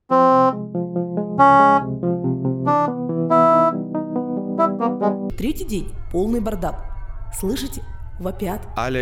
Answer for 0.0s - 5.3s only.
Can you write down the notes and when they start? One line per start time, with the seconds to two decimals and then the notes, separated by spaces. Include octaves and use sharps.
0.11 F3 C4
0.32 C3
0.53 G#3
0.75 F3
0.96 F3
1.17 G#3
1.38 C#2 C#4
1.60 G#3
1.82 C3
2.03 F3
2.24 C3
2.45 C3
2.66 E3 D4
2.88 B3
3.09 E3
3.30 B3 E4
3.52 D#4
3.73 G3
3.95 D#4
4.16 B3
4.37 G3
4.58 G3 E4
4.80 A#3 B3
5.01 G3 G#3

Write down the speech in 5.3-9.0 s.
третий день полный бардак. Слышите? Вопят. Аля